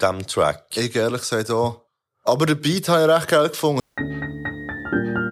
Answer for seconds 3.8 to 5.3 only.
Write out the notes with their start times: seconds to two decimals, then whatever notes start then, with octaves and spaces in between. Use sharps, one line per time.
3.98 D2 D3 A3 C#4 A#6
4.22 A#6
4.45 A#6
4.69 A6
4.85 F6
4.92 A#2 G3 A#3 G6
5.16 F6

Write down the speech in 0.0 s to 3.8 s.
diesem Track. Ich ehrlich gesagt auch. Aber den Beat habe ich recht geil gefunden.